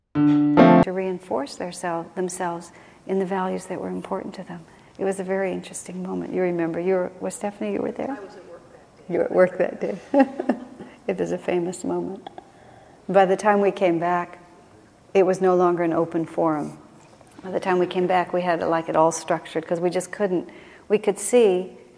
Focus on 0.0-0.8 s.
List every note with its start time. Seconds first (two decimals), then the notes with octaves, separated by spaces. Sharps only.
0.15 D3
0.57 F3 A3 C4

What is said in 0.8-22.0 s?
to reinforce their self, themselves in the values that were important to them. It was a very interesting moment. You remember, you were, was Stephanie, you were there? I was at work that day. You were at work that day. it was a famous moment. By the time we came back, it was no longer an open forum. By the time we came back, we had it like it all structured because we just couldn't. We could see,